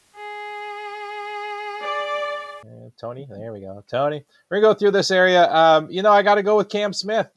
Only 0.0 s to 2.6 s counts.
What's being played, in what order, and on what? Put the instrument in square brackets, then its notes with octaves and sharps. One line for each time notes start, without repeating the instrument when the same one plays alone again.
[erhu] G#4
[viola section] D5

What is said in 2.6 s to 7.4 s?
Tony. There we go, Tony. We're gonna go through this area. Um, you know, I got to go with Cam Smith.